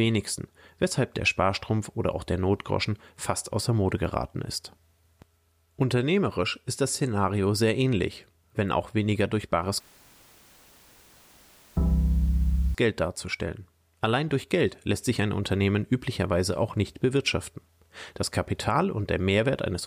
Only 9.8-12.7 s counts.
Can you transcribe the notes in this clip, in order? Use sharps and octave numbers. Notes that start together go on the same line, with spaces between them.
G1 C2 E3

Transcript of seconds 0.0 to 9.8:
wenigsten, weshalb der Sparstrumpf oder auch der Notgroschen fast außer Mode geraten ist. Unternehmerisch ist das Szenario sehr ähnlich, wenn auch weniger durch bares